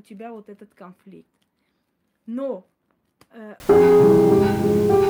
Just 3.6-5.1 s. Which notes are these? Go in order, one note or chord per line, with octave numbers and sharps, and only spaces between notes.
F2 G#4
C3 E3 G3
G#2 G4
F3 G#3
G4